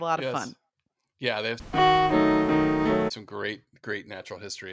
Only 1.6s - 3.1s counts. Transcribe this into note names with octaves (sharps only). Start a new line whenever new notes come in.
D#3 F#4
F#3 A3 D#4
D#3 D#4
F#3 A3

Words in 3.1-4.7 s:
some great, great natural history.